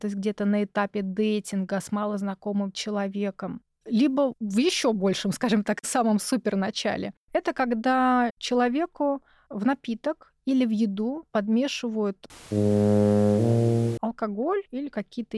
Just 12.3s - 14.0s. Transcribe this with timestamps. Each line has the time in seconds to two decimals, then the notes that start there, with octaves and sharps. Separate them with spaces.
12.52 G#2
13.40 A#2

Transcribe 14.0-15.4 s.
алкоголь или какие-то